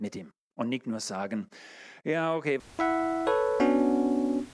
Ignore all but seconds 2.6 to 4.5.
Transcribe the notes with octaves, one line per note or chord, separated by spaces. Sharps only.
E4 E5 F#5
A4 B4 C#5
B3 C#4 D4 F#4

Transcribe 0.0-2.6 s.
mit ihm und nicht nur sagen, ja, okay,